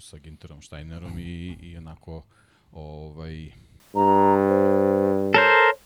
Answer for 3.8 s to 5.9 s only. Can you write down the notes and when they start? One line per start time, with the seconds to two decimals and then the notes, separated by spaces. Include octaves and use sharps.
3.95 G2 A#5
4.48 C5
5.34 A4 A#4 C5 C#5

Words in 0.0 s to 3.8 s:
sa Ginterom Steinerom i, i onako ovaj,